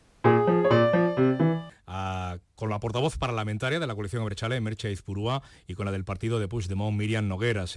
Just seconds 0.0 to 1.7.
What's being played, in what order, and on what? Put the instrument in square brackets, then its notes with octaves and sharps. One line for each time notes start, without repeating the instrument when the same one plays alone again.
[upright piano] A#2 G#4
F3
C#5
A#2 D5
F3
C3
E3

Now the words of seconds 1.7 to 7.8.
ah, con la portavoz parlamentaria de la coalición Abrechale, Merche Izpurúa, y con la del partido de Puigdemont, Miriam Nogueras.